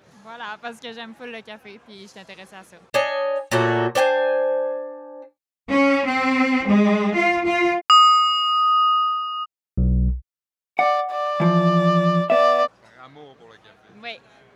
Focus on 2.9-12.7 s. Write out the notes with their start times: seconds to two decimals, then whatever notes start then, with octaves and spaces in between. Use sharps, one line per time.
2.94 D4 C#5 D#5 G#5
3.51 A#2 F#3 A3 F#4
3.95 D4 C5 G5 G#5
5.69 C#4
6.06 C4
6.67 G#3
7.14 F4
7.46 F4
7.90 D#6
9.78 B1
10.79 D5 F#5
11.12 D5
11.40 E3 F3
12.30 B3 D5 E5